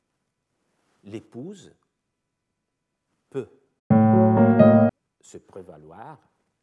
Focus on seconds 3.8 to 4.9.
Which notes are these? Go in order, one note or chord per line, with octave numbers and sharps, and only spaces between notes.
A2
F#3
A#3
A2 D#5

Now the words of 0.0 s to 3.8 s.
l'épouse peut